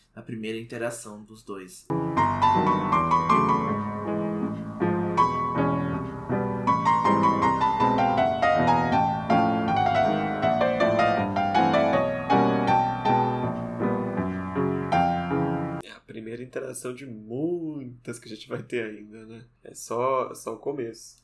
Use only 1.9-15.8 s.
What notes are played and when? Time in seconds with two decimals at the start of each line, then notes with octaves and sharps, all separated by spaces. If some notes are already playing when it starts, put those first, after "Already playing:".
Already playing: F2 C#3 E3
2.17 G1 A#5 C6
2.42 A5 B5
2.54 G2 D#3 F#3
2.67 B5 C#6
2.92 E2 C6 D6
3.11 B5 C#6
3.29 C#3 F#3 A3 C6 D6
3.49 B5 C#6
3.67 G#2
4.05 E3 G#3
4.42 A1
4.80 G#2 F3
5.17 E1 B5 C#6
5.55 E2 B2 G#3 C#4
5.92 C2
6.29 B2 G3 B3
6.67 A1 B5 C#6
6.85 A#5 C6
7.04 G#2 E3 G3 C4 A#5 C6
7.23 B5 C#6
7.42 C2 A#5 C6
7.61 A5 B5
7.80 B2 G#3 C4 A5 B5
7.98 F5 G5
8.17 F#1 E5 F#5
8.42 D#5 F5
8.55 E2 B2
8.67 G#5 A#5
8.92 A1 G5 A5
9.29 A2 F3 A3 C#4 F5 G5
9.67 G#1 G5
9.76 F#5
9.86 F5
9.95 E5 F#5
10.05 G#2 D#3
10.42 A#1 E5 F#5
10.61 C5 D5
10.80 A2 F3 D5 E5
10.99 D#5 F5
11.17 G2
11.36 F5 G5
11.55 E3 A3 C4 F#5 G#5
11.73 D5 E5
11.93 B1 C#5 D#5
12.30 B2 G3 A#3 C#4 F#5 G#5
12.67 B1 G5 A5
13.05 B2 G#3 G5 A5
13.43 A#1
13.80 A#2 G3 B3
14.17 F#2
14.55 C#3 F#3
14.92 F2 F5 G5
15.30 C#3 E3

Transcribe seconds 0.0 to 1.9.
Na primeira interação dos dois.